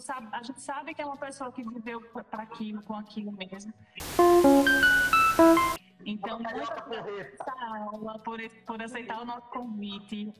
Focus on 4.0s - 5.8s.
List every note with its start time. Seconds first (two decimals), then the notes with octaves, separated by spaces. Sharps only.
4.19 F4
4.44 C#4
4.67 G6
4.83 F#6
5.13 E6
5.39 E4
5.57 C6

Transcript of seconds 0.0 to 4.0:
a gente sabe que é uma pessoa que viveu para aquilo, com aquilo mesmo.